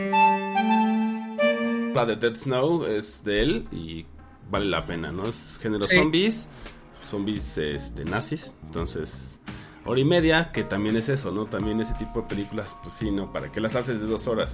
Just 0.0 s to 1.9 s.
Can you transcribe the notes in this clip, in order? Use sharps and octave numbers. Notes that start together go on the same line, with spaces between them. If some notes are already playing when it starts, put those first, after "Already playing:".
Already playing: G3
A5
A3 G5
A5
A#3 D5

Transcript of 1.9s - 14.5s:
La de Dead Snow es de él y vale la pena, ¿no? Es género Sí. zombies, zombies este, nazis, entonces hora y media, que también es eso, ¿no? También ese tipo de películas, pues sí, ¿no? ¿Para qué las haces de dos horas?